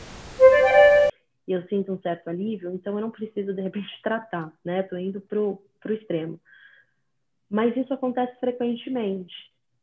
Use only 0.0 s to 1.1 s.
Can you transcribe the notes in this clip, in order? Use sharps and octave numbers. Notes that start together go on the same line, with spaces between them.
C5
D5
G5
D5